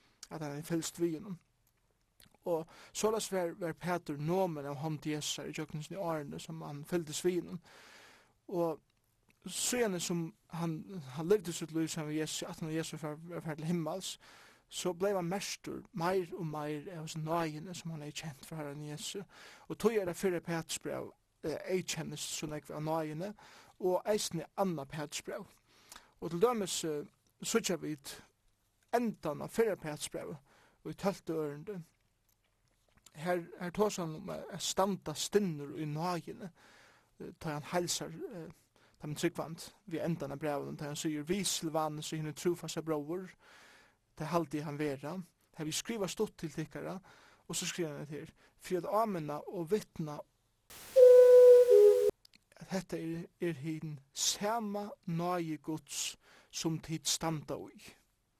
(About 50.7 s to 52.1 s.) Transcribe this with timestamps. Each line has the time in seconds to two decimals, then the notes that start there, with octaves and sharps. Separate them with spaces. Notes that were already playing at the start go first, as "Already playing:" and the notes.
50.96 C5
51.00 B4
51.70 G#4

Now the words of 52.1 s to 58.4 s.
at dette er, er hin sama nage gods som tid standa ui.